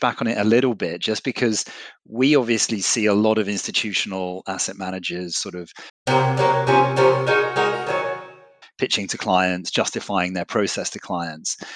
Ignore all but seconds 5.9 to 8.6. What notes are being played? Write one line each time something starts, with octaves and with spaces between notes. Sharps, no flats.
C3 F#3 A#3
C3 F#3 A#3
C3 F3 A#3 C#4
C3 F3 A#3 C#4
G#3 D#4 F#4 A#4
G#3 D#4 F#4 A#4
D#3 F#3 C#4